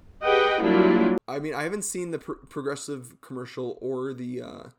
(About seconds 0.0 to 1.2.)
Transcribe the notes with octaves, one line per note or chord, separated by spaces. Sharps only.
G4 G#4 B4 D#5 F#5 G5
F#3 G3 A#3 D4 E4 F4